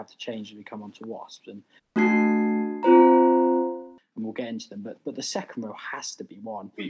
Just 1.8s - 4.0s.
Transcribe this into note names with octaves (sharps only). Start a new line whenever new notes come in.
A3 D4 F#4 A5 G#6 C7
C4 F4 C5 A#5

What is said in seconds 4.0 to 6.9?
and we'll get into them. But but the second row has to be one.